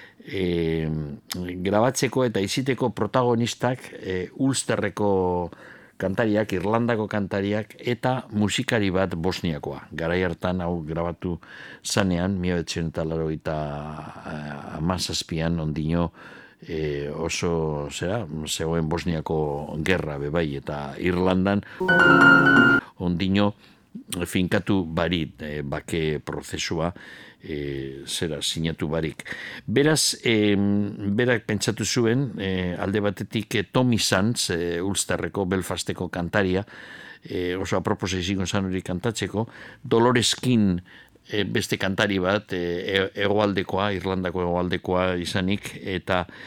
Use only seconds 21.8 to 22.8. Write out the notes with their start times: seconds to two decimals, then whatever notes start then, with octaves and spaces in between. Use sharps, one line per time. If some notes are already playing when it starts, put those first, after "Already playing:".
Already playing: F#3
21.88 F3 F#6
21.99 F6
22.05 C#3 E6
22.21 C#3 F6
22.39 C#3
22.46 F#6
22.56 B2 F6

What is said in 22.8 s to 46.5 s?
ondino finkatu barit e, bake prozesua e, zera sinatu barik. Beraz, e, berak pentsatu zuen, e, alde batetik e, Tommy Sanz, e, Ulsterreko Belfasteko kantaria, e, oso aproposa izango zan hori kantatzeko, Dolores King e, beste kantari bat, e, egoaldekoa, Irlandako egoaldekoa izanik, eta